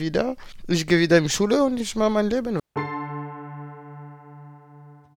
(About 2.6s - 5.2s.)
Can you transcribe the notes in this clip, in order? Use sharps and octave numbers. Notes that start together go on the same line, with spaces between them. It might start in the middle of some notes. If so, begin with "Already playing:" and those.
D3 A4 C6 A6 C7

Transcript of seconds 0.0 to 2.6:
wieder, ich gehe wieder in die Schule und ich mache mein Leben